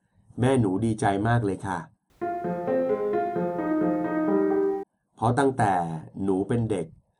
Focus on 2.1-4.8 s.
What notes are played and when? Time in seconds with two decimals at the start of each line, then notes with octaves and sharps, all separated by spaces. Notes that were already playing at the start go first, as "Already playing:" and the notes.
2.21 F4
2.44 F3
2.67 C4
2.89 G#3
3.13 F4
3.36 F3
3.58 D#4
3.81 F3
4.04 D#4
4.28 G3
4.50 G4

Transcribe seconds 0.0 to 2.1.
แม่หนูดีใจมากเลยค่ะ